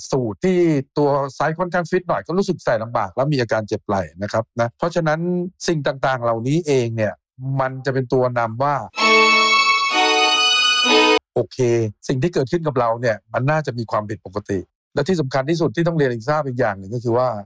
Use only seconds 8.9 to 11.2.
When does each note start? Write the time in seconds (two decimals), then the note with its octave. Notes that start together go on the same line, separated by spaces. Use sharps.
8.99 A3 D#4 A4 C#6 E6
9.92 D#4 F#4 A4 D#6 F#6
10.85 B3 D#4 A4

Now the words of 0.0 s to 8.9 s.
สูทที่ตัวไซส์ค่อนข้างฟิตหน่อยก็รู้สึกใส่ลำบาก แล้วมีอาการเจ็บไหล่นะครับนะเพราะฉะนั้นสิ่งต่างๆ เหล่านี้เองเนี่ยมันจะเป็นตัวนำว่า